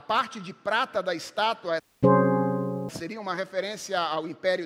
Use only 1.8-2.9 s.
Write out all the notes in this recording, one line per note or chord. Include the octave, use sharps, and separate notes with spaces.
C3 F#3 C#4 G#4 C5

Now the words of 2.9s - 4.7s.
seria uma referência ao Império